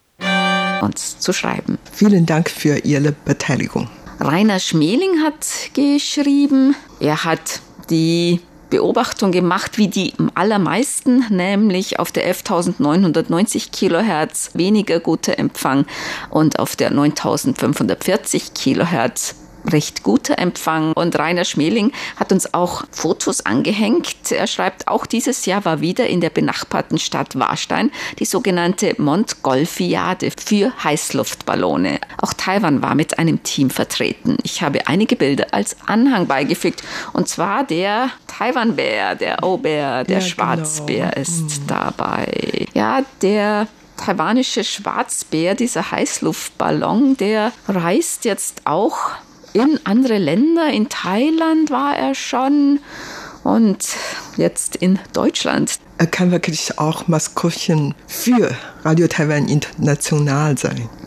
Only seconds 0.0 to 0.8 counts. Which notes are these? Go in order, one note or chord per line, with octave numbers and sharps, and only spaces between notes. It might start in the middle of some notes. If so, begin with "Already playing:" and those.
F#3 D5 G5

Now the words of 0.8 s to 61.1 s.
uns zu schreiben. Vielen Dank für Ihre Beteiligung. Rainer Schmeling hat geschrieben, er hat die Beobachtung gemacht, wie die allermeisten, nämlich auf der 11.990 Kilohertz weniger guter Empfang und auf der 9.540 Kilohertz recht guter Empfang. Und Rainer Schmeling hat uns auch Fotos angehängt. Er schreibt, auch dieses Jahr war wieder in der benachbarten Stadt Warstein die sogenannte Montgolfiade für Heißluftballone. Auch Taiwan war mit einem Team vertreten. Ich habe einige Bilder als Anhang beigefügt. Und zwar der Taiwanbär, der O-Bär, der ja, Schwarzbär genau. ist mhm. dabei. Ja, der taiwanische Schwarzbär, dieser Heißluftballon, der reist jetzt auch in andere Länder. In Thailand war er schon und jetzt in Deutschland. Er kann wirklich auch Maskottchen für Radio Taiwan International sein